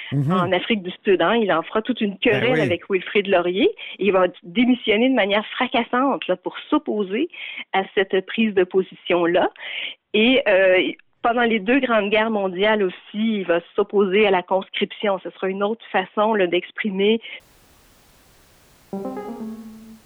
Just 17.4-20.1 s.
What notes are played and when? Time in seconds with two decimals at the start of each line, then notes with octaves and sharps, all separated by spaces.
18.93 G3
19.05 C4
19.17 G#4
19.28 A#3
19.40 A3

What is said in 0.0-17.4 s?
mhm. en Afrique du Sud. Hein. Il en fera toute une querelle ben avec Wilfrid Laurier et il va démissionner de manière fracassante là, pour s'opposer à cette prise de position là. Et pendant les deux grandes guerres mondiales aussi, il va s'opposer à la conscription. Ce sera une autre façon d'exprimer